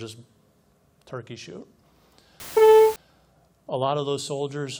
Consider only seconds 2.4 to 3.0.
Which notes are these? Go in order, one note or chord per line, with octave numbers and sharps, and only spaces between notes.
A4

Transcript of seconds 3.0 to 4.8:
A lot of those soldiers,